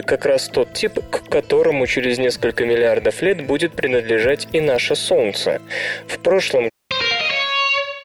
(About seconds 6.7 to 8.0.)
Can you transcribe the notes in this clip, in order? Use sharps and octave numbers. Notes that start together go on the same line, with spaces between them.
C5
A#4
F5
D#5
C#5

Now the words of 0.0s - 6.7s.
как раз тот тип, к которому через несколько миллиардов лет будет принадлежать и наше Солнце. В прошлом,